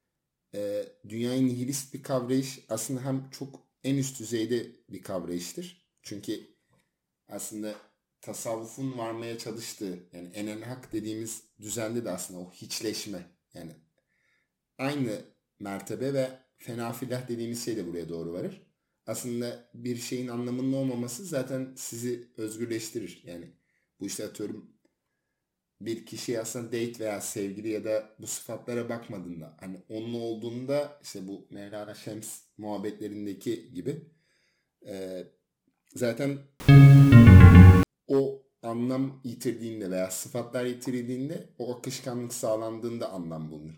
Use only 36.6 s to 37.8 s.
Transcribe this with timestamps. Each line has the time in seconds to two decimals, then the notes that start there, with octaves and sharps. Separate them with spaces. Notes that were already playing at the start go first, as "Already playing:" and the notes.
36.69 C#3
37.12 A#2
37.27 F#2
37.40 F2
37.55 F#2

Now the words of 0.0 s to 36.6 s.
e, dünyayı nihilist bir kavrayış aslında hem çok en üst düzeyde bir kavrayıştır. Çünkü aslında tasavvufun varmaya çalıştığı yani enel hak dediğimiz düzende de aslında o hiçleşme yani aynı mertebe ve fenafilah dediğimiz şey de buraya doğru varır. Aslında bir şeyin anlamının olmaması zaten sizi özgürleştirir. Yani bu işte atıyorum bir kişi aslında date veya sevgili ya da bu sıfatlara bakmadığında hani onun olduğunda işte bu Mevlana Şems muhabbetlerindeki gibi e, zaten